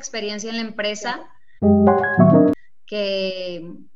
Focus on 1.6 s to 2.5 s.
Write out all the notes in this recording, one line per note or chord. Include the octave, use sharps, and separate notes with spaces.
F#2 G#3 G4 G#4 D#5
G4 C#5 F#5 G#5 C6
F#5 G#6
A2 D#3 F#3 B3 E5 C#6
C4 D4 D#4 A#4 D#5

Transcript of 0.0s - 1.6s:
experiencia en la empresa